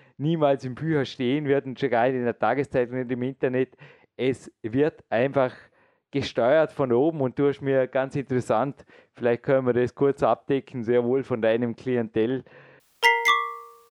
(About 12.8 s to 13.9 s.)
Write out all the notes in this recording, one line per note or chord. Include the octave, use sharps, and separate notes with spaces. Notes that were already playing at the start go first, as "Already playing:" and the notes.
A#4 A#5 B6 C7
C#6 D6 B6 C7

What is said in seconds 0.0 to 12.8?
niemals in Büchern stehen wird und schon gar nicht in der Tageszeitung und im Internet. Es wird einfach gesteuert von oben und du hast mir ganz interessant, vielleicht können wir das kurz abdecken, sehr wohl von deinem Klientel,